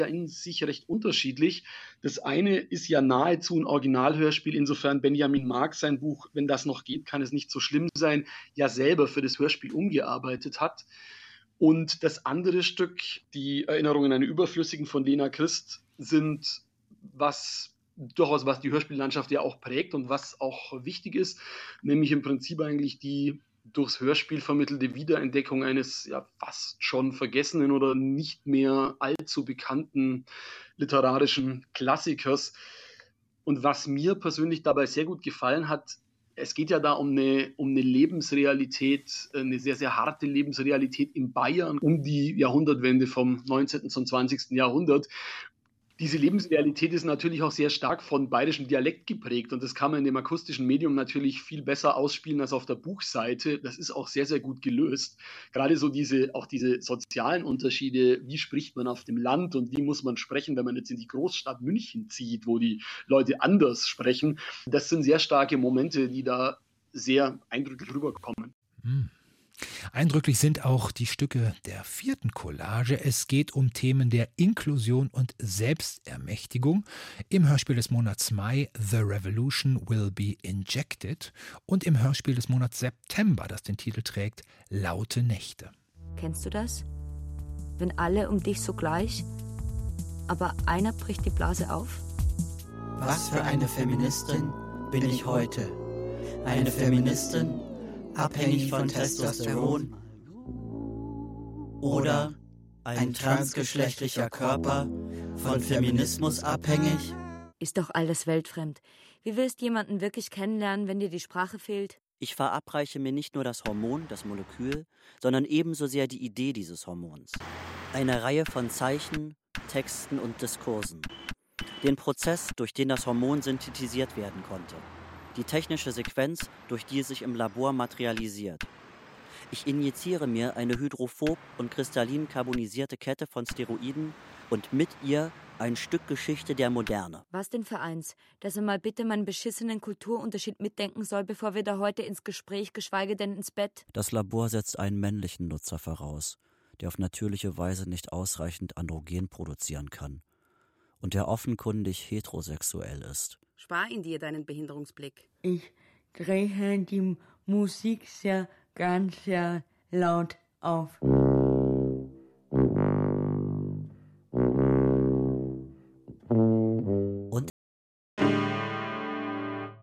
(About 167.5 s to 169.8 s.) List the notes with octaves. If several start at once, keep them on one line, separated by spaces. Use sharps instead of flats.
A2 D3 G3 G#3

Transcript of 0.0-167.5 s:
ja in sich recht unterschiedlich. Das eine ist ja nahezu ein Originalhörspiel, insofern Benjamin Marx sein Buch, wenn das noch geht, kann es nicht so schlimm sein, ja selber für das Hörspiel umgearbeitet hat. Und das andere Stück, die Erinnerungen an Überflüssigen von Lena Christ, sind was durchaus, was die Hörspiellandschaft ja auch prägt und was auch wichtig ist, nämlich im Prinzip eigentlich die durchs Hörspiel vermittelte Wiederentdeckung eines ja fast schon vergessenen oder nicht mehr allzu bekannten literarischen Klassikers. Und was mir persönlich dabei sehr gut gefallen hat, es geht ja da um eine, um eine Lebensrealität, eine sehr, sehr harte Lebensrealität in Bayern um die Jahrhundertwende vom 19. zum 20. Jahrhundert diese Lebensrealität ist natürlich auch sehr stark von bayerischem Dialekt geprägt und das kann man in dem akustischen Medium natürlich viel besser ausspielen als auf der Buchseite. Das ist auch sehr, sehr gut gelöst. Gerade so diese, auch diese sozialen Unterschiede, wie spricht man auf dem Land und wie muss man sprechen, wenn man jetzt in die Großstadt München zieht, wo die Leute anders sprechen. Das sind sehr starke Momente, die da sehr eindrücklich rüberkommen. Hm. Eindrücklich sind auch die Stücke der vierten Collage. Es geht um Themen der Inklusion und Selbstermächtigung. Im Hörspiel des Monats Mai The Revolution Will Be Injected und im Hörspiel des Monats September, das den Titel trägt, Laute Nächte. Kennst du das? Wenn alle um dich so gleich, aber einer bricht die Blase auf? Was für eine Feministin bin ich heute? Eine Feministin, abhängig von Testosteron oder ein transgeschlechtlicher Körper von Feminismus abhängig? Ist doch alles weltfremd. Wie willst du jemanden wirklich kennenlernen, wenn dir die Sprache fehlt? Ich verabreiche mir nicht nur das Hormon, das Molekül, sondern ebenso sehr die Idee dieses Hormons. Eine Reihe von Zeichen, Texten und Diskursen. Den Prozess, durch den das Hormon synthetisiert werden konnte die technische Sequenz, durch die es sich im Labor materialisiert. Ich injiziere mir eine hydrophob und kristallin carbonisierte Kette von Steroiden und mit ihr ein Stück Geschichte der Moderne. Was denn für eins? Dass er mal bitte meinen beschissenen Kulturunterschied mitdenken soll, bevor wir da heute ins Gespräch, geschweige denn ins Bett. Das Labor setzt einen männlichen Nutzer voraus, der auf natürliche Weise nicht ausreichend Androgen produzieren kann und der offenkundig heterosexuell ist. Spar in dir deinen Behinderungsblick. Ich drehe die Musik sehr ganz sehr laut auf. Und